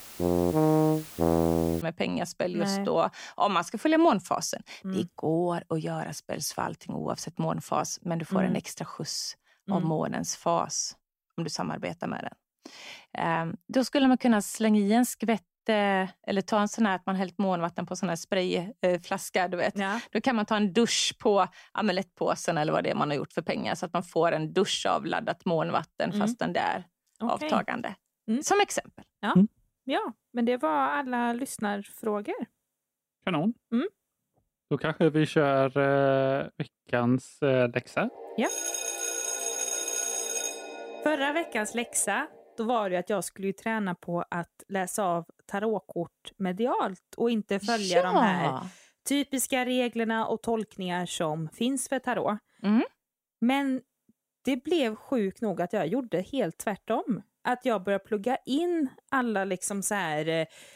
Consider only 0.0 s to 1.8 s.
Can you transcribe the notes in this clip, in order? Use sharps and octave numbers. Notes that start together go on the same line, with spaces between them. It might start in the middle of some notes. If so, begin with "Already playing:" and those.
F2
D#3
E2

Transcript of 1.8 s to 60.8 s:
med pengaspel just Nej. då, om man ska följa månfasen. Mm. Det går att göra spels för allting oavsett månfas, men du får Mm. en extra skjuts av Mm. månens fas om du samarbetar med den. Ehm, då skulle man kunna slänga i en skvätt eh, eller ta en sån här att man hällt månvatten på sån här sprayflaska, du vet. Ja. Då kan man ta en dusch på amulettpåsen eller vad det är man har gjort för pengar så att man får en dusch av laddat månvatten Mm. fast den där Okej. avtagande. Mm. Som exempel. Ja, men det var alla lyssnarfrågor. Kanon. Mm. Då kanske vi kör eh, veckans eh, läxa. Förra veckans läxa, då var det att jag skulle ju träna på att läsa av tarotkort medialt och inte följa de här typiska reglerna och tolkningar som finns för tarot. Mm. Men det blev sjukt nog att jag gjorde helt tvärtom. Att jag började plugga in alla liksom så här, eh,